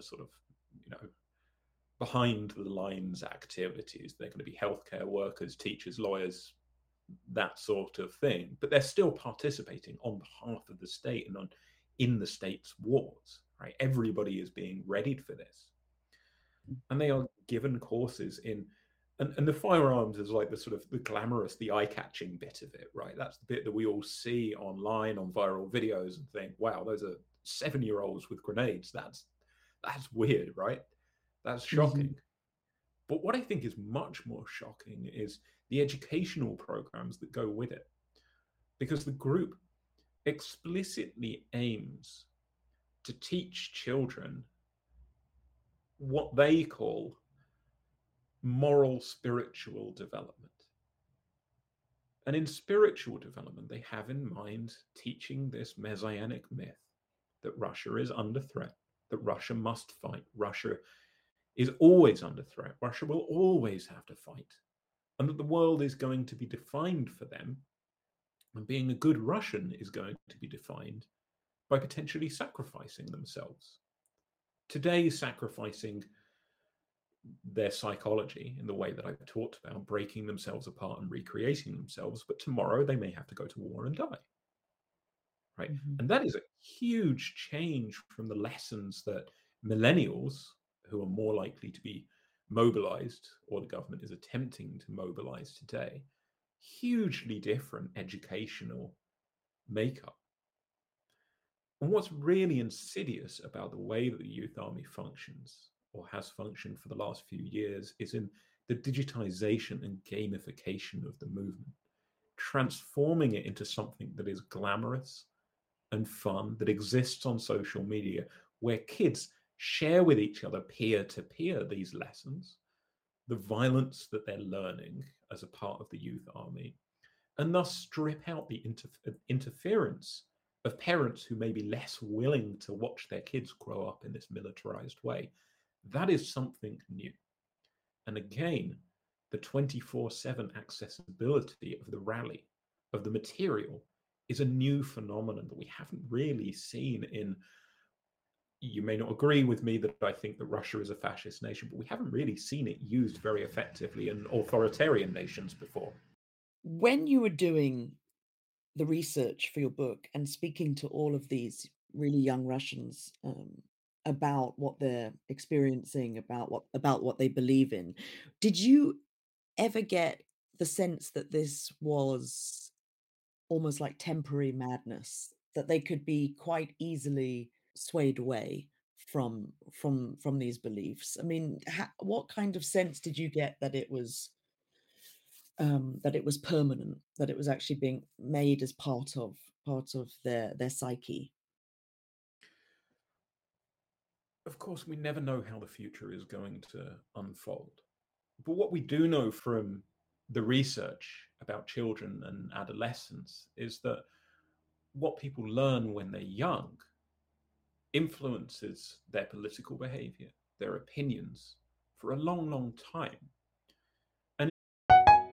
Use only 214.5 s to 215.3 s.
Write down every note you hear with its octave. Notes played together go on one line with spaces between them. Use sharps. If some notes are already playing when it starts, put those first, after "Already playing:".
F#5
G#5